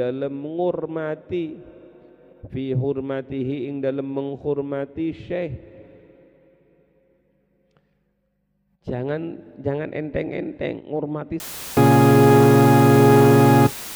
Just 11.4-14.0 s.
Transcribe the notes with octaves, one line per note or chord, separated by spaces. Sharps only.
A#2 C#3 G#4